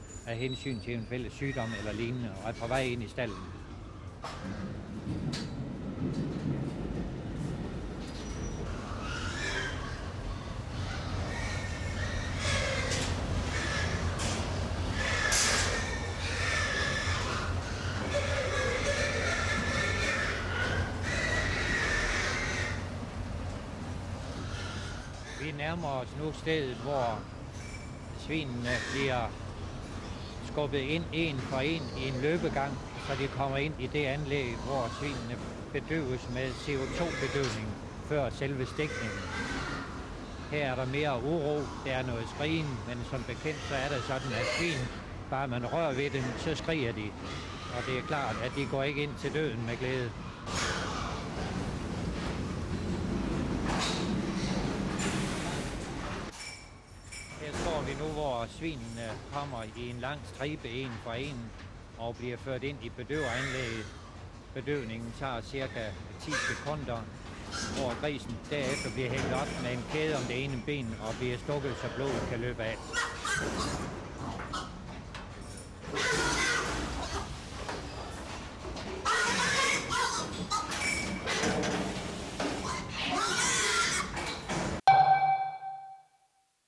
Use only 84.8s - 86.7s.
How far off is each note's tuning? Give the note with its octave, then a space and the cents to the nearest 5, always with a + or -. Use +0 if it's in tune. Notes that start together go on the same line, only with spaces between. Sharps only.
G5 -20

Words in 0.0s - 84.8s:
af hensyn til en fælles sygdom eller lignende, og er på vej ind i stallen. Vi nærmer os nu stedet, hvor svinene bliver skubbet ind en for en i en løbegang, så de kommer ind i det anlæg, hvor svinene bedøves med CO2-bedøvning før selve stikningen. Her er der mere uro, der er noget skrigen, men som bekendt så er det sådan, at svin, bare man rører ved dem, så skriger de. Og det er klart, at de går ikke ind til døden med glæde. Her står vi svinene øh, kommer i en lang stribe en for en og bliver ført ind i bedøveranlægget. Bedøvningen tager cirka 10 sekunder, hvor grisen derefter bliver hængt op med en kæde om det ene ben og bliver stukket, så blodet kan løbe af.